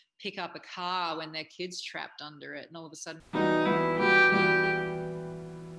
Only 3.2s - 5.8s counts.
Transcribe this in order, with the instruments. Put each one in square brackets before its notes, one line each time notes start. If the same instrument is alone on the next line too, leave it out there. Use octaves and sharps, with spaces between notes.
[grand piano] E3 G3 B3 F#4 [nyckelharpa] D#4
[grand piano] E3 G3 B3 F#4 [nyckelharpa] E4
[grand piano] E3 G3 B3 F#4 [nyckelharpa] G4
[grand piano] E3 G3 B3 F#4 [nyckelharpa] G4